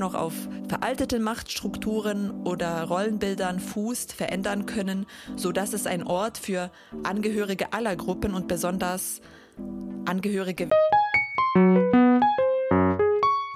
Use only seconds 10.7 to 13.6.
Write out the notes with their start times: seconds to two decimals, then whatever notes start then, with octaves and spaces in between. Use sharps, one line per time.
10.71 D#5
10.92 G#5
11.14 C#7
11.38 C6
11.55 F#3
11.76 B4
11.93 B3
12.22 G#5
12.38 C5
12.71 F#2
12.99 G#4
13.23 C#6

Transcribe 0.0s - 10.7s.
noch auf veralteten Machtstrukturen oder Rollenbildern fußt, verändern können, so dass es ein Ort für Angehörige aller Gruppen und besonders Angehörige